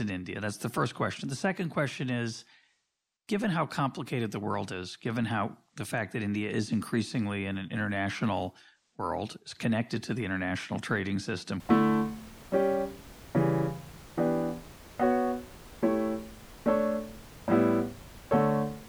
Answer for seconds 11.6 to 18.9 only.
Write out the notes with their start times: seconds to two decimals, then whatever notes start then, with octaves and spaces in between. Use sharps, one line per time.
11.69 D3 A3 E4
12.52 G3 C#4 G4
13.35 C#3 E3 G3
14.17 E3 B3 D4 G4
14.99 B3 F#4 C#5
15.83 A3 E4 G4 C#5
16.66 A3 D4 A4 C#5
17.48 A2 G3 B3 E4
18.31 D3 A3 D4 A4 C#5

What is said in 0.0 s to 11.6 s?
in India? That's the first question. The second question is, given how complicated the world is, given how the fact that India is increasingly in an international world, is connected to the international trading system,